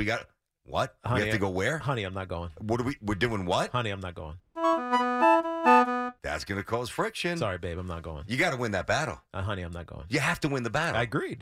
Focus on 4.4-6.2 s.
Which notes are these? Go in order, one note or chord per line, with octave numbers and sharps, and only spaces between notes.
E4
C#6
B3
B5
B3
E4 A5
E4
B3 A5
B3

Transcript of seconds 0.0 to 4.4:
We got what? Honey, we have to go where? Honey, I'm not going. What are we? We're doing what? Honey, I'm not going.